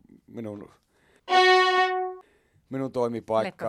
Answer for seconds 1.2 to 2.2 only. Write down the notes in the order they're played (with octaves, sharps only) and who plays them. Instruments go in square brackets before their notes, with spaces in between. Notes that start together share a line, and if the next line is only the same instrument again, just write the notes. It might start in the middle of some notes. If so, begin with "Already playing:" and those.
[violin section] F#4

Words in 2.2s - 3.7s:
minun toimipaikkaa.